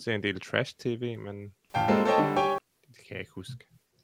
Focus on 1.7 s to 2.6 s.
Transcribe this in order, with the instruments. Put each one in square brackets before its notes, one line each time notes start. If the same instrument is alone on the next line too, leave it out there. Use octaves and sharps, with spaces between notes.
[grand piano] A1 F5 G5 A5
G3 G#3 A#3 C4 F4 A4
A4 C5 C#5 D#5 G5 A5
D3 G3
G4 C#5 G5 G#5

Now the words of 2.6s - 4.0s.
det kan jeg ikke huske.